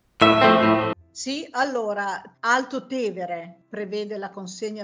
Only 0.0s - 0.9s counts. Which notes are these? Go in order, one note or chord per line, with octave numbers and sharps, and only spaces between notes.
A2 E5
F3 A3 C4
A2